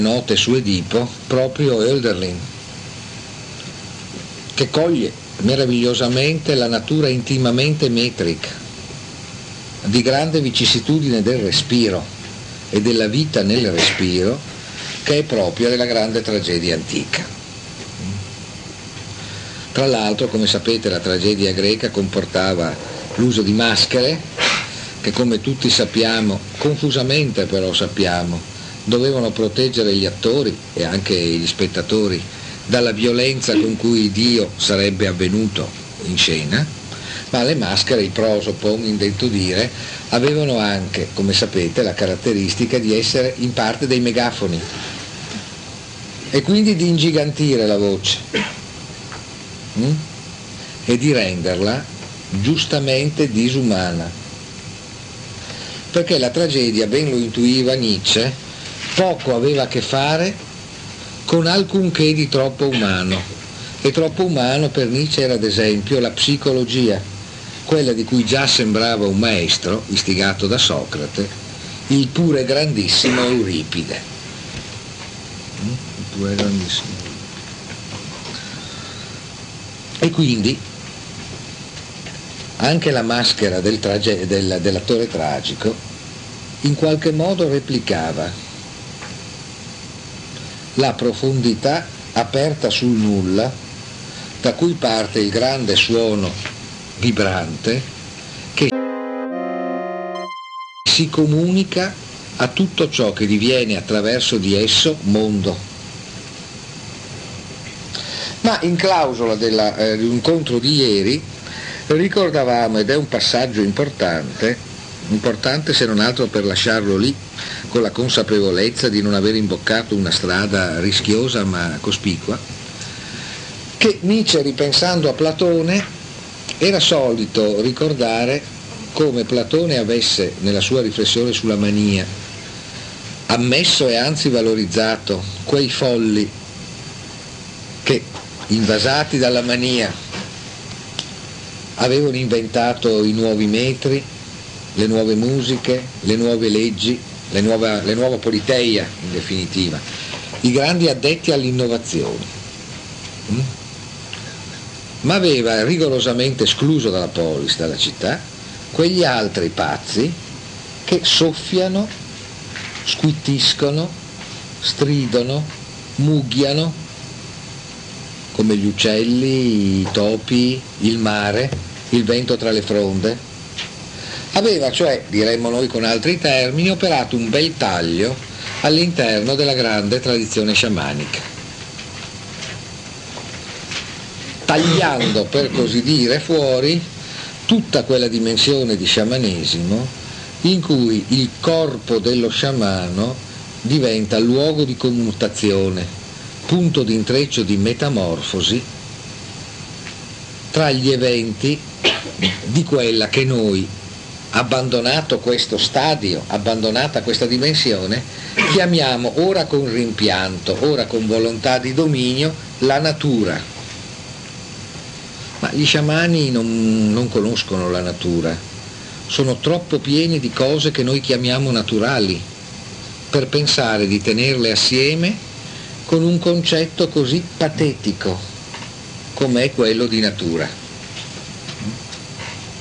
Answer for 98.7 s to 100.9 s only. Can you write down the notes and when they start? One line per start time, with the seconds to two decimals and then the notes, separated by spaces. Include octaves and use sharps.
98.71 C4 G#4 B4 D#5
99.30 F#3 F4 D#5
100.15 C6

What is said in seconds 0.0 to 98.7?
note su Edipo proprio Hölderlin, che coglie meravigliosamente la natura intimamente metrica, di grande vicissitudine del respiro e della vita nel respiro che è propria della grande tragedia antica. Tra l'altro, come sapete, la tragedia greca comportava l'uso di maschere che, come tutti sappiamo, confusamente però sappiamo, dovevano proteggere gli attori e anche gli spettatori dalla violenza con cui Dio sarebbe avvenuto in scena, ma le maschere, i prosopon, indento dire, avevano anche, come sapete, la caratteristica di essere in parte dei megafoni e quindi di ingigantire la voce hm? e di renderla giustamente disumana. Perché la tragedia, ben lo intuiva Nietzsche, poco aveva a che fare con alcunché di troppo umano. E troppo umano per Nietzsche era ad esempio la psicologia, quella di cui già sembrava un maestro, istigato da Socrate, il pure grandissimo Euripide. Mm? Il pure grandissimo. E quindi anche la maschera del trage- del, dell'attore tragico in qualche modo replicava la profondità aperta sul nulla da cui parte il grande suono vibrante che